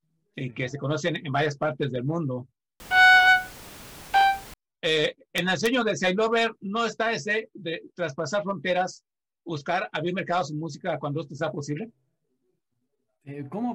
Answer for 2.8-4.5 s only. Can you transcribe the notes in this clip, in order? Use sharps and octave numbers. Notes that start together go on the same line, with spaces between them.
F#5
G5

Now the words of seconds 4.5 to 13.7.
Eh, en el sueño de Sailover no está ese de traspasar fronteras, buscar abrir mercados en música cuando esto sea posible. Eh, ¿Cómo?